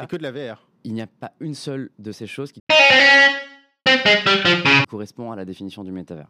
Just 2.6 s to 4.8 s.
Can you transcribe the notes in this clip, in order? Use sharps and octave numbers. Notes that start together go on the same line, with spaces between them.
D#4
C#4
C4
C#4
C4
G#3
G3
F3
C#3